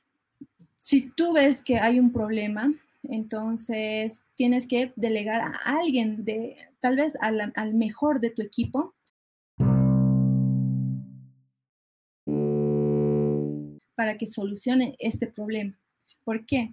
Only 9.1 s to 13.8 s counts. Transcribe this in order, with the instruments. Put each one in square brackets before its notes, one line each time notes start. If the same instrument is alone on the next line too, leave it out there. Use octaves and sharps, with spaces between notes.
[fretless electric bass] C3 G3
[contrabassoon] D2